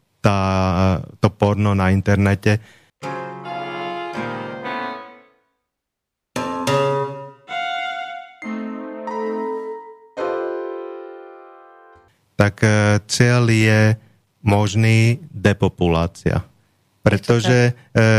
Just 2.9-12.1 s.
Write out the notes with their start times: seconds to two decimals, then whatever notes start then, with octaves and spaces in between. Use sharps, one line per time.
3.03 C#3 F3 F#3 C5
3.44 B1 F4 G#4 A4 F5
4.13 C#2 A#2 D#3 G3 A#3 C5
4.63 A2 A3 B3 C#4
6.36 F2
6.67 C#3
7.48 F5 F#5
8.42 A3 C4 D#4 C7
9.07 A4 A#5 B5
10.17 F4 G4 A4 B4 C5 D#5